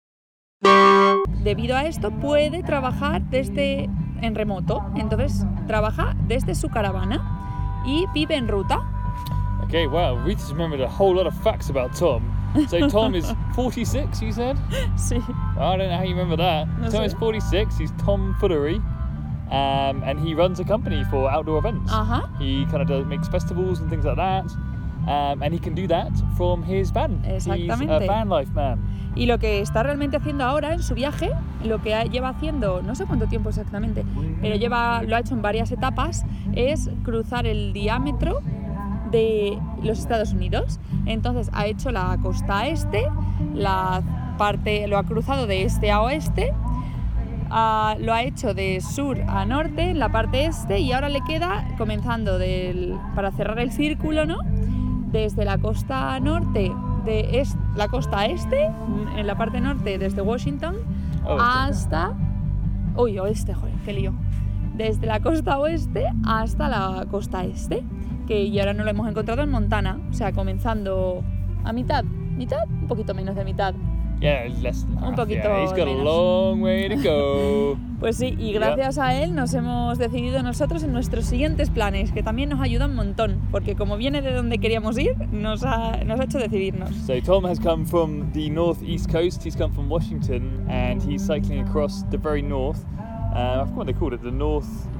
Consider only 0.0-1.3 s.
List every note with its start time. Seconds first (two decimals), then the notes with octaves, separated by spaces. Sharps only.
0.65 G3 G4 C6 C#6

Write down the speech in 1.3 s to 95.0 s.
debido a esto puede trabajar desde en remoto. Entonces trabaja desde su caravana y vive en ruta. Okay, wow, we just remembered a whole lot of facts about Tom. So Tom is 46, you said? Sí. I don't know how you remember that. No Tom sé. is 46, he's Tom Footery, um, and he runs a company for outdoor events. Ajá. He kind of does, makes festivals and things like that. Um, and he can do that from his van. He's a Exactamente. van life man. Y lo que está realmente haciendo ahora en su viaje, lo que lleva haciendo, no sé cuánto tiempo exactamente, pero lleva, lo ha hecho en varias etapas, es cruzar el diámetro de los Estados Unidos. Entonces ha hecho la costa este, la parte, lo ha cruzado de este a oeste, lo ha hecho de sur a norte, en la parte este, y ahora le queda, comenzando del, para cerrar el círculo, ¿no? Desde la costa norte, de es- la costa este, en la parte norte desde Washington, hasta... Uy, oeste, joder, qué lío. Desde la costa oeste hasta la costa este, que y ahora no lo hemos encontrado en Montana, o sea, comenzando a mitad, mitad, un poquito menos de mitad. Yeah, less than Un half, poquito yeah. He's got a menos. long way to go. Pues sí, y gracias a él nos hemos decidido nosotros en nuestros siguientes planes, que también nos ayuda un montón, porque como viene de donde queríamos ir, nos ha, nos ha hecho decidirnos. So Tom has come from the northeast coast. He's come from Washington, and he's cycling across the very north. Uh, I forgot what they called it, the North